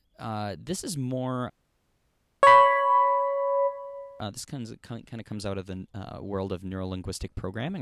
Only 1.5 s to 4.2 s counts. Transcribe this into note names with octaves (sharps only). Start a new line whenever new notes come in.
C#5 B5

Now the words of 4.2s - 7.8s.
Uh, this kind of kind of comes out of the uh, world of neurolinguistic programming